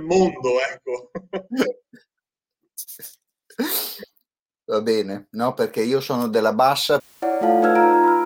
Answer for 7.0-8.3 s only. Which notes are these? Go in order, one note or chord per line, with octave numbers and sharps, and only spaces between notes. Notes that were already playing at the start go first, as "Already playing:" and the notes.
E4 C#5 D5 F#5
A3 F4 A4 F5 A5
D#4 B4 A5 E6 F6 G#6
F4 A#5 D7
B5 F6